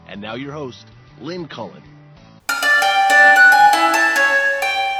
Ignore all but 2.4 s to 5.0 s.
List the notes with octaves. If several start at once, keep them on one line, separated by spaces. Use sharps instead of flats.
F6
D5
G5
D4
F#6
G#5
E4
A5
C#5
G5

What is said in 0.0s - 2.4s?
And now your host, Lynn Cullen.